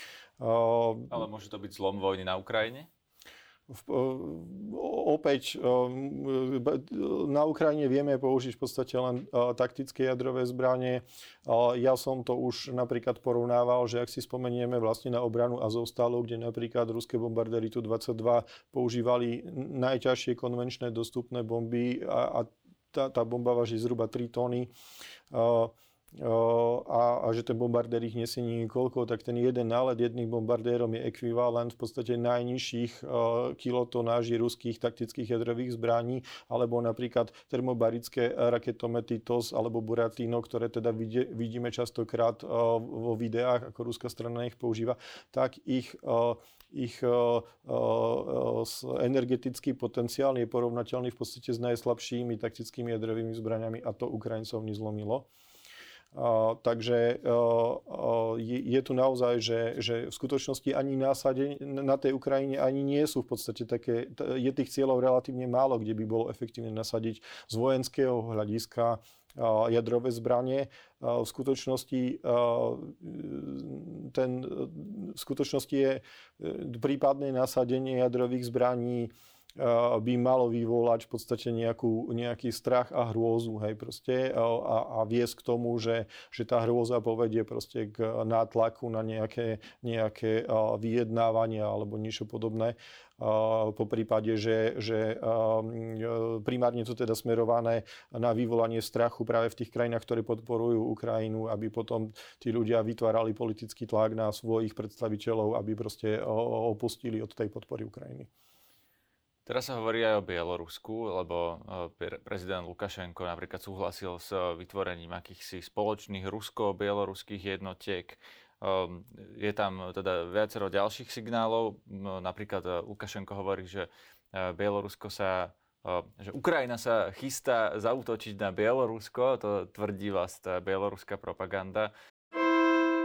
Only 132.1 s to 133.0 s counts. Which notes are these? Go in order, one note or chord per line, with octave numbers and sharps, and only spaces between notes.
E4 C5